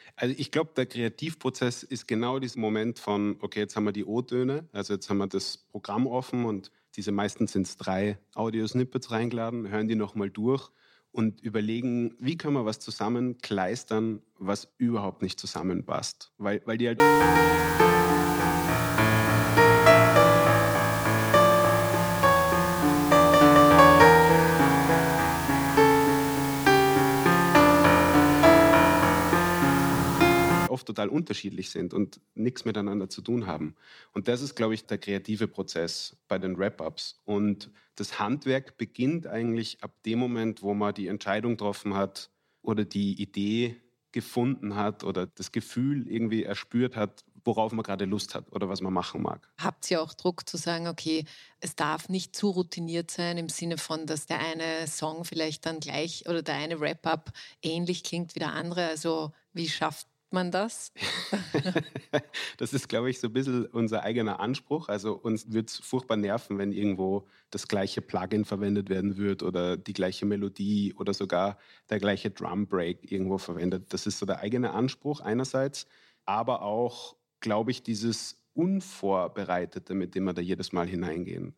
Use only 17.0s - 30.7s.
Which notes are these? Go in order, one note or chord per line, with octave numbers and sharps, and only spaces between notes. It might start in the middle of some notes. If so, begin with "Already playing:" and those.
Already playing: D3 A#4
E2
A#4
D3
F3 A4
D3
E2
A#1
A2
A#1
A#1 A#4
A#1 E5
E3 D5
A1
A1
A2
F3 D5
A1
F3
E2 C#5
F3
D3
E2 D5
D5
D3
D5
E2
C#5
E2 A#4
E3
C#3
E3
E2
C#3
C#3 A4
C#3
C#3
C#3 G4
C#3
F3
F1 D4
F1
D3
F1 E4
F1
F1
F3
C#3
E1
C#3 F4
F3